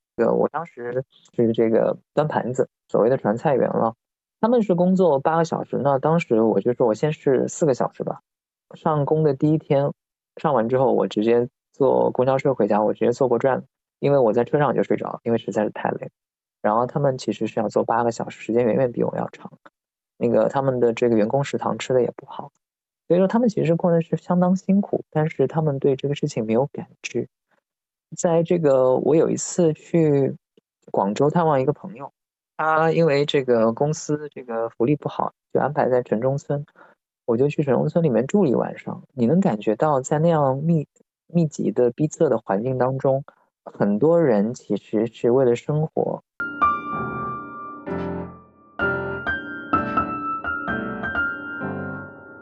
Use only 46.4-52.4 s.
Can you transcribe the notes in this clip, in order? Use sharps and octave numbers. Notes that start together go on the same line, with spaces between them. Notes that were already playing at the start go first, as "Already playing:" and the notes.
Already playing: F6
D6
E1 D2 C3
F1 F2 C3 G3 D4
F1 F2 C3 G3 D4 F6
G6
C2 B2 A3 D4 E6
E6
F6
C2 B2 A3 D4 G6
G6
F6
G1 G2 D3 G3 C4